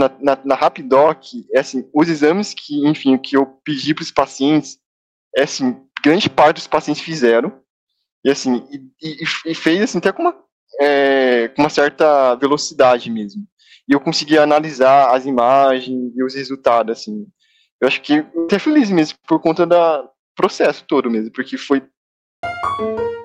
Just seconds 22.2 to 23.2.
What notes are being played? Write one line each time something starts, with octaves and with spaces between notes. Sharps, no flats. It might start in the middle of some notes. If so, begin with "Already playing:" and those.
F5
C#6
A3
A#4